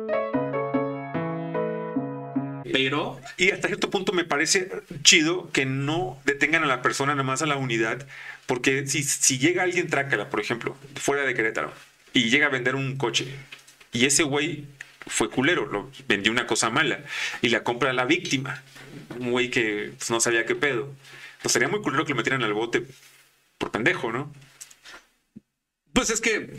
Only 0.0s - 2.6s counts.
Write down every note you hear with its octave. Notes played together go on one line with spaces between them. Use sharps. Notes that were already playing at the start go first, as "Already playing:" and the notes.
Already playing: A3
D#5
C#5 E5
C#3 B4 D#5
A4 C#5
C#3 A4 C#5
E3
A3 B4 D#5
C#3
C#3